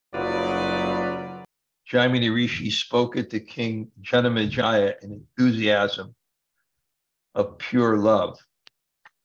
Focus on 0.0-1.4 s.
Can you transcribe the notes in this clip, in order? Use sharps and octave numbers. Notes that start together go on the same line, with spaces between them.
F#1 F#3 G3 D#4 F4 B4 D5